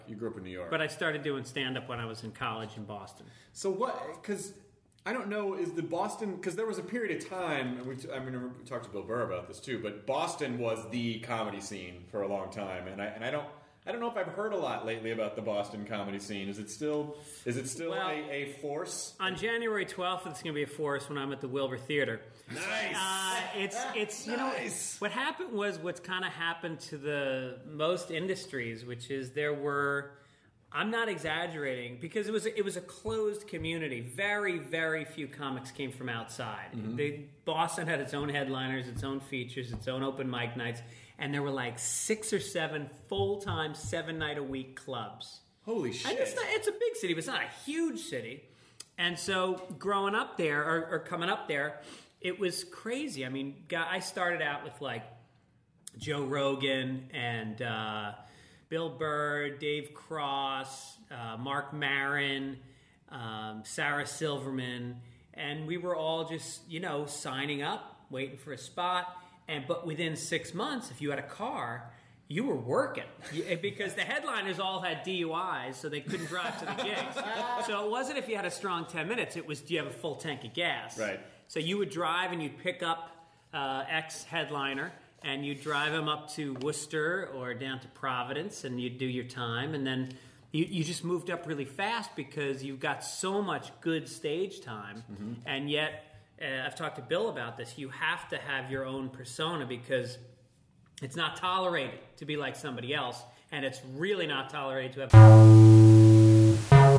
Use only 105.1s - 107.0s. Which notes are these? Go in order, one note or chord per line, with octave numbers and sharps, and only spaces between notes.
A2
C#3